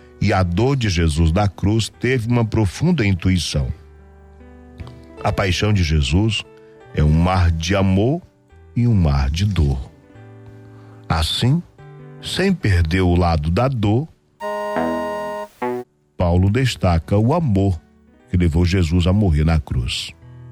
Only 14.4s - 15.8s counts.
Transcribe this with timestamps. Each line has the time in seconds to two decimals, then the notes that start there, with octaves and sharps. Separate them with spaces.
14.41 G#3 A#5
14.76 E2
15.62 B2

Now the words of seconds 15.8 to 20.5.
Paulo destaca o amor que levou Jesus a morrer na cruz.